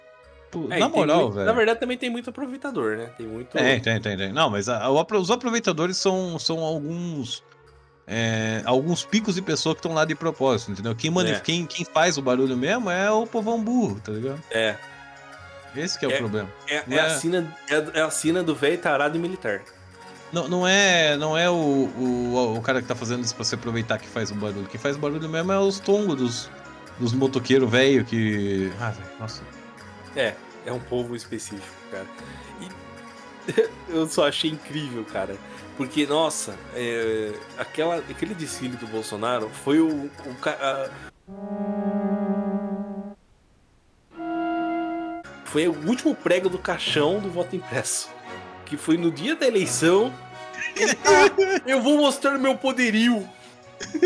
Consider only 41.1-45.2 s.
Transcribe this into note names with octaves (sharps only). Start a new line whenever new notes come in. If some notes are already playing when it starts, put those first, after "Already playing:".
G3 G#3
E4 F5